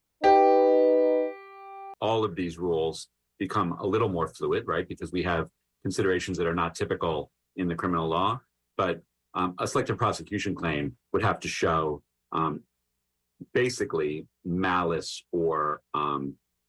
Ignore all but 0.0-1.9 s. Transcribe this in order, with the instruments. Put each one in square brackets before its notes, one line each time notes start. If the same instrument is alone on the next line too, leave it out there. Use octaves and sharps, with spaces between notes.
[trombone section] D#4 B4 [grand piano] G4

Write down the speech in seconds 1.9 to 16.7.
all of these rules become a little more fluid, right? Because we have considerations that are not typical in the criminal law. But um, a selective prosecution claim would have to show um, basically malice or um,